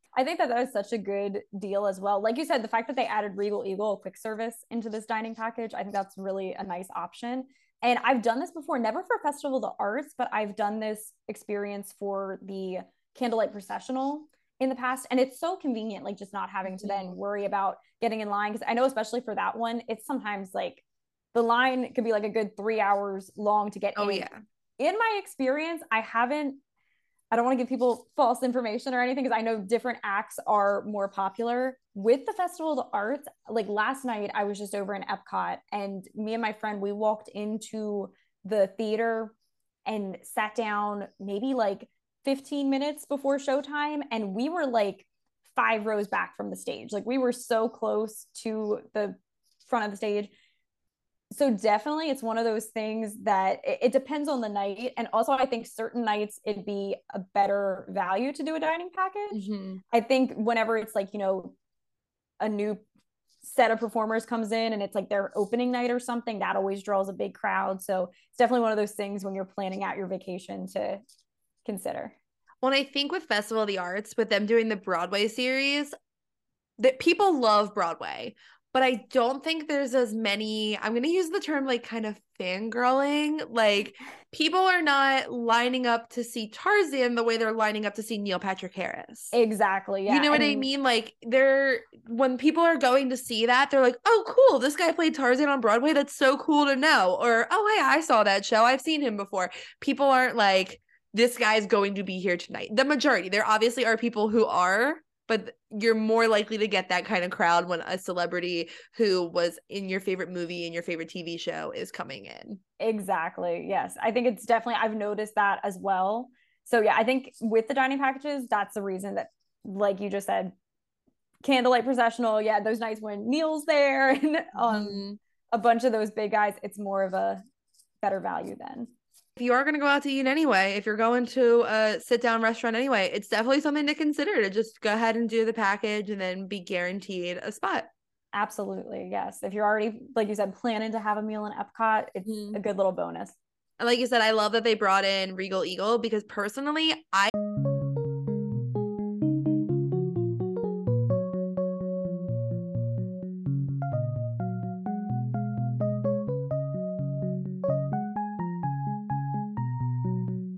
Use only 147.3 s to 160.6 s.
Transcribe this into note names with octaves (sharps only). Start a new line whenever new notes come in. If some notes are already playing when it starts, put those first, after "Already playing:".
G#3 D#5
C#3
C#5
C#3
A#4
C#3
G#3 A#4
B2
G#3 G#4
G#3
C#3 D#4
G#3 D#4
C#3 F4
F3 F#4
A#2 F4
F#3 F#4
A#4
F#3 G#4
A#2 B4
F#3 C#5
F#3
F#3 C#5
F#3
F3
A#2
F3
A#2
F#3
F#3
C#3
C#3
F5
A#2 D#5
A#2
F#3 F5
F#3
G#3 F#5
B2
G#3 F5
B2
G#3 D#5
G#3 C#5
C#3 B4
C#3 D#5
F#3
C#3
F#3
F#3
C#5
C#3 D#5
G#3 F#5
G#3 G#5
F3 A#5
C#3 G#5
G#3
C#3 G#5
G#3
B2 A#5
B2
F#3
F#3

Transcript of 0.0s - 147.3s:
I think that that is such a good deal as well. Like you said, the fact that they added Regal Eagle quick service into this dining package, I think that's really a nice option. And I've done this before, never for Festival of the Arts, but I've done this experience for the Candlelight Processional in the past. And it's so convenient, like just not having to then mm-hmm. worry about getting in line. Cause I know, especially for that one, it's sometimes like the line could be like a good three hours long to get oh, in. yeah. In my experience, I haven't, I don't want to give people false information or anything because I know different acts are more popular. With the Festival of Arts, like last night, I was just over in Epcot and me and my friend, we walked into the theater and sat down maybe like 15 minutes before showtime. And we were like five rows back from the stage. Like we were so close to the front of the stage so definitely it's one of those things that it, it, depends on the night. And also i think certain nights it'd be a better value to do a dining package. Mm-hmm. i think whenever it's like you know a new set of performers comes in and it's like their opening night or something that always draws a big crowd. So it's definitely one of those things when you're planning out your vacation to consider. Well i think with festival of the arts with them doing the broadway series that people love broadway but I don't think there's as many. I'm going to use the term like kind of fangirling. Like people are not lining up to see Tarzan the way they're lining up to see Neil Patrick Harris. Exactly. Yeah. You know what I mean? Like they're when people are going to see that, they're like, "Oh, cool! This guy played Tarzan on Broadway. That's so cool to know." Or, "Oh, hey, I saw that show. I've seen him before." People aren't like, "This guy's going to be here tonight." The majority. There obviously are people who are, but you're more likely to get that kind of crowd when a celebrity who was in your favorite movie and your favorite TV show is coming in. Exactly. Yes. I think it's definitely, I've noticed that as well. So, yeah, I think with the dining packages, that's the reason that, like you just said, candlelight processional. Yeah, those nights when Neil's there and um, mm-hmm. a bunch of those big guys, it's more of a better value then if you are going to go out to eat anyway, if you're going to a sit down restaurant anyway, it's definitely something to consider to just go ahead and do the package and then be guaranteed a spot. Absolutely. Yes. If you're already, like you said, planning to have a meal in Epcot, it's mm-hmm. a good little bonus. And like you said, I love that they brought in Regal Eagle because personally, I